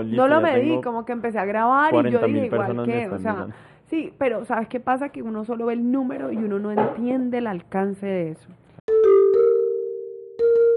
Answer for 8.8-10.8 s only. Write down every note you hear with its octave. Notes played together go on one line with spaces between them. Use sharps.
A4
G4
A#4
A#4
A#4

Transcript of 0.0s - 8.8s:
no lo medí, como que empecé a grabar y yo dije igual que, o sea, sí, pero ¿sabes qué pasa? Que uno solo ve el número y uno no entiende el alcance de eso.